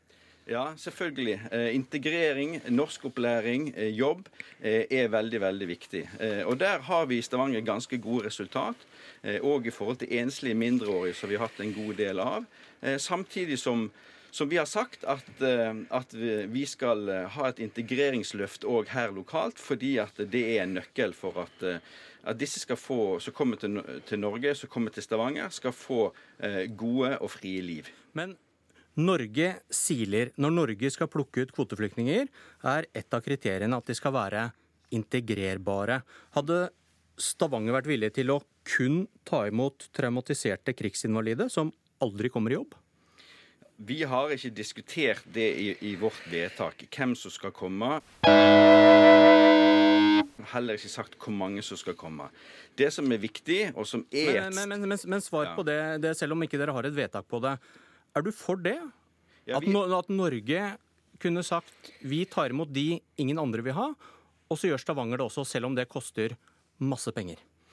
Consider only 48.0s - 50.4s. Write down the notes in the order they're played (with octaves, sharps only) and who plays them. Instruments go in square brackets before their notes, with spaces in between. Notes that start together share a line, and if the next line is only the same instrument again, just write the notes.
[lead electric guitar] D#4 G#5 [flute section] B4 D5 E5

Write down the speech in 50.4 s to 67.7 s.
Heller ikke sagt hvor mange som skal komme. Det som er viktig, og som er Men, men, men, men svar ja. på det, det, selv om ikke dere har et vedtak på det. Er du for det? Ja, vi... at, at, Norge kunne sagt vi tar imot de ingen andre vil ha, og så gjør Stavanger det også, selv om det koster masse penger?